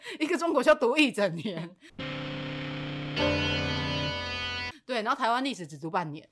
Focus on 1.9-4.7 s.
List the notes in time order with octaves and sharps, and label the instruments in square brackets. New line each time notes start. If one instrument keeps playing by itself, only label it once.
[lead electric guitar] D3 C4
[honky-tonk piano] F1 D4 C5 [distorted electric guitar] B3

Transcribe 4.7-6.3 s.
对，然后台湾历史只读半年。